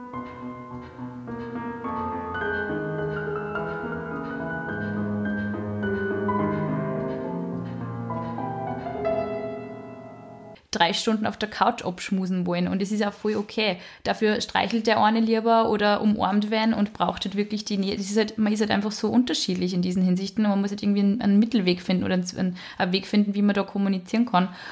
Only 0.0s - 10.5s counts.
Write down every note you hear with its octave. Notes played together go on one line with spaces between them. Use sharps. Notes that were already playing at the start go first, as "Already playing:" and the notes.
Already playing: B3
B2 C6
B2
B2
B2
A#3
A#3
F2 C#6
F2
F#6
G#3 G6
D#3
G#3 F#6
F6
G#3
E6
E3 F6
F#6
A#3
F6
C#3 D#6
F#6
E3
F#6
G#2 G6
G#2
G#2 G6
G#2
G3 F#6
G#2
B5
D#3 C6
C3
A#3
F3
A#2
A#2
E3 B5
C3 G5
B2 F#5
F5
G#3
E5